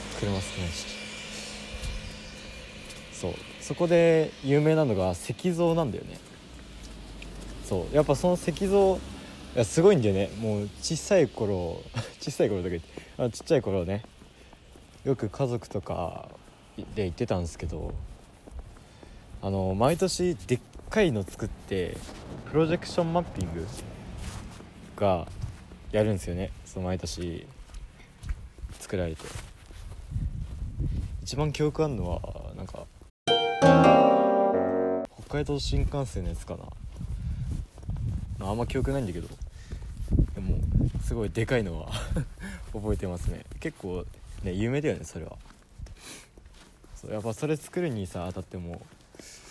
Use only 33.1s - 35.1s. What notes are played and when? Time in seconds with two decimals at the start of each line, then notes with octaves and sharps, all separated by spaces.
33.27 A#4 F5 G5
33.62 E2 D#3 C4 C#4 G6
33.84 G3 A#3 F#4 D#5 F5
34.53 F#2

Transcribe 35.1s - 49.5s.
北海道新幹線のやつかな。あんま記憶ないんだけど。でもすごいでかいのは覚えてますね。結構ね有名だよねそれは。そうやっぱそれ作るにさ当たっても